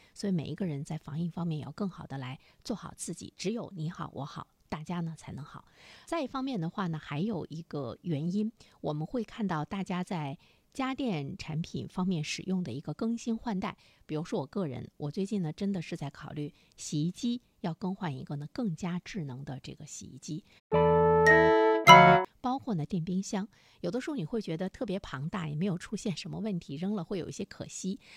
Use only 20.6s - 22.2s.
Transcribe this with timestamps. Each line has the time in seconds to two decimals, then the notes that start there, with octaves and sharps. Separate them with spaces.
20.73 E2 A4 D5 B5
21.27 E4 A#6
21.87 D2 F3 F#3 D#5 F5 B5 E6 C7